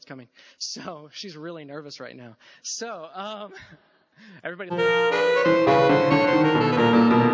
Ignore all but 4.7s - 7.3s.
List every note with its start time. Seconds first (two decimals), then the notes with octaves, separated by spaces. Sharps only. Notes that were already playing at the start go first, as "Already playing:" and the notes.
Already playing: F3
4.79 A#4
5.11 D4 G#4 B4
5.36 C#5
5.44 E3 C5
5.67 C#3 D4 G#4 B4
5.89 D3 C5
6.10 D3 C#5
6.27 C5
6.33 D#3
6.44 A#4
6.55 B2
6.60 A4
6.72 B4
6.77 A#2 A#4
6.93 A#2 A4
7.10 B2 A#4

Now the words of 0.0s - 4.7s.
coming. So she's really nervous right now. So, um, Everybody